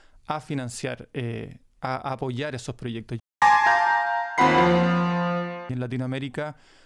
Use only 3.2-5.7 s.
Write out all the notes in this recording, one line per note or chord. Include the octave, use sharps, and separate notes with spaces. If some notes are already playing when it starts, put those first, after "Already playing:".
G#5 A5 C6 D6 A#6
F5 A#5 G6
D#2 C4 F4 F#5 B5 C7
F3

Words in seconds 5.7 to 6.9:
Y en Latinoamérica